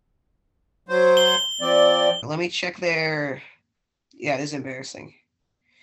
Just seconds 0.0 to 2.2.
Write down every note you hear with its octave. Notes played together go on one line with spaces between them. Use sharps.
F#3 C5
G7
F3 C4 D5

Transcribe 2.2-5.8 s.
Let me check their. Yeah, it is embarrassing.